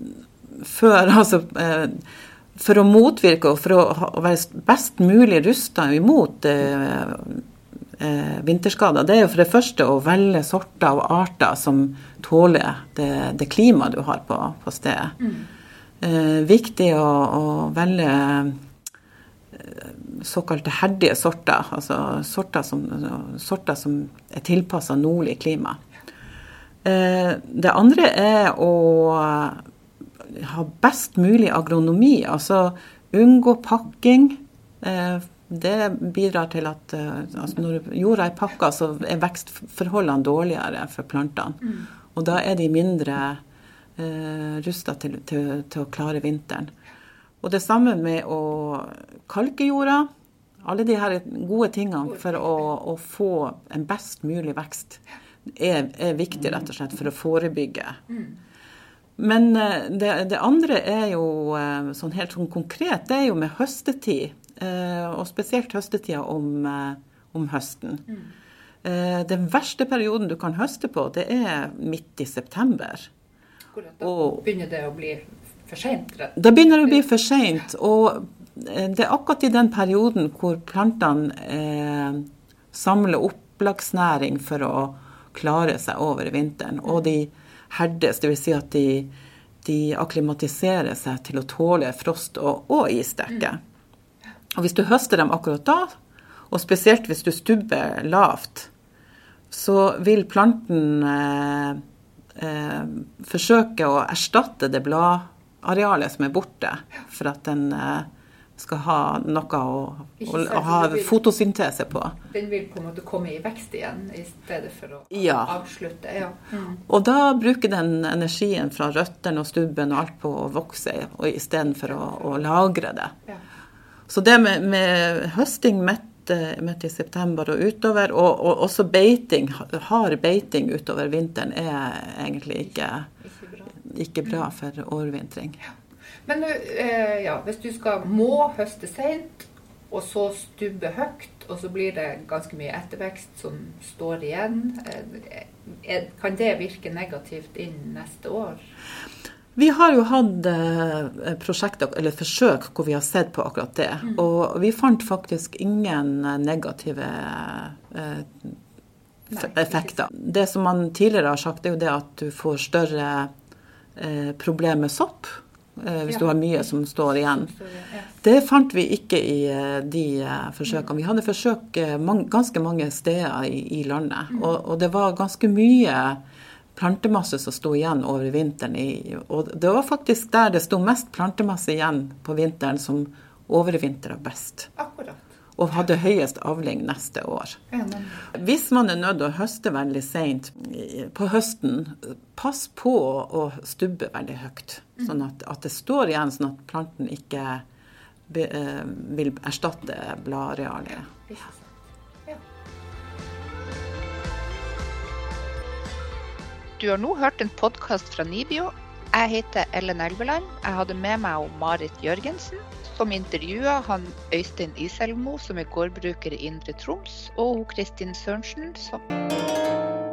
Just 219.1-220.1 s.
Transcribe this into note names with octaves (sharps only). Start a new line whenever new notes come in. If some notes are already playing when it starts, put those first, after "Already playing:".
Already playing: F2 D3 F3 D4
G#2 E3 D#4
F4
F#4
G#4
A2 F3 A4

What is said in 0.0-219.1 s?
før Altså for å motvirke og for å, å være best mulig rusta imot eh, eh, vinterskader, det er jo for det første å velge sorter og arter som tåler det, det klimaet du har på, på stedet. Mm. Eh, viktig å, å velge eh, såkalte herdige sorter, altså sorter som, sorter som er tilpassa nordlig klima. Eh, det andre er å ha best mulig agronomi. Altså unngå pakking. Eh, det bidrar til at eh, altså når jorda er pakka, så er vekstforholdene dårligere for plantene. Mm. Og da er de mindre eh, rusta til, til, til, å klare vinteren. Og det samme med å kalke jorda. Alle de her gode tingene for å, å få en best mulig vekst er, er, viktig rett og slett for å forebygge. Men eh, det, det, andre er jo eh, sånn helt sånn konkret, det er jo med høstetid. Eh, og spesielt høstetida om, om høsten. Mm. Den verste perioden du kan høste på, det er midt i september. Da og, begynner det å bli for seint? Da begynner det å bli for seint. Og det er akkurat i den perioden hvor plantene eh, samler opplagsnæring for å klare seg over vinteren. Og de herdes, dvs. Si at de, de akklimatiserer seg til å tåle frost og, og isdekke. Og hvis du høster dem akkurat da, og spesielt hvis du stubber lavt, så vil planten eh, eh, forsøke å erstatte det bladarealet som er borte, for at den eh, skal ha noe å, å, å ha vil, fotosyntese på. Den vil på en måte komme i vekst igjen i stedet for å ja. avslutte? Ja. Mm. Og da bruker den energien fra røttene og stubben og alt på å vokse, og istedenfor å, å lagre det. Ja. Så det med, med høsting midt, midt, i september og utover, og, og, også beiting, hard beiting utover vinteren, er egentlig ikke, ikke bra for årvintring. Ja. Men eh, ja, hvis du skal må høste seint, og så stubbe høyt, og så blir det ganske mye ettervekst som står igjen, eh, kan det virke negativt inn neste år? Vi har jo hatt eh, prosjekter, eller forsøk, hvor vi har sett på akkurat det. Mm. Og vi fant faktisk ingen negative eh, effekter. Det som man tidligere har sagt, er jo det at du får større eh, problemer med sopp. Eh, hvis ja. du har mye som står igjen. Det fant vi ikke i eh, de eh, forsøkene. Vi hadde forsøk ganske mange steder i, landet. Mm. Og, det var ganske mye plantemasse som sto igjen over vinteren. Og det var faktisk der det sto mest plantemasse igjen på vinteren som overvintra best. Akkurat. Og hadde høyest avling neste år. Hvis man er nødt til å høste veldig seint på høsten, pass på å stubbe veldig høyt. Sånn at, at det står igjen, sånn at planten ikke be, eh, vil erstatte bladarealet. Du har nå hørt en podkast fra Nibio. Jeg heter Ellen Elveland. Jeg hadde med meg Marit Jørgensen, som intervjua han Øystein Iselmo, som er gårdbruker i Indre Troms, og Kristin Sørensen, som